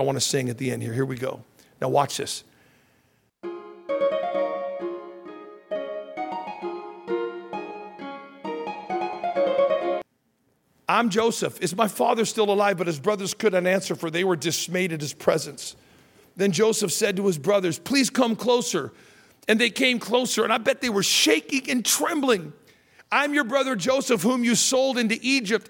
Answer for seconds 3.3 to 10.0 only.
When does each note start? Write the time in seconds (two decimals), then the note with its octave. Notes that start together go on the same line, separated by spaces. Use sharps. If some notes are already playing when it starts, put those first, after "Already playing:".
3.43 F4 G#4
3.89 D#4 A#4 C#5
4.01 C#5
4.11 D#5
4.23 F5
4.34 D#4 A#4 C#5
4.80 F4 G#4
5.25 D#4 G#4
5.71 C#4 G#4 D#5
6.17 D#4 G#4 F#5
6.32 A#5
6.47 G#5
6.62 F4 G#4 G#5
7.08 F4 A#4
7.53 D#4 G#4 G#5
7.99 C#4 G#4
8.44 D#4 A#5
8.47 A#4
8.67 G#5
8.89 F4 G#4 F#5
9.01 G#5
9.13 G#5
9.24 F5
9.35 D#4 F#4 A#4 C#5
9.47 C5
9.58 C#5
9.70 D#5
9.81 C#4 F4 G#4 F5